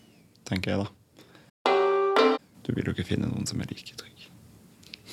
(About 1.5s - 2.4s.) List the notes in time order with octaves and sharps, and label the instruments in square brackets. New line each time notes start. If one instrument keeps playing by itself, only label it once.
[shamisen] F#3 [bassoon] G4
[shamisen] D3 C4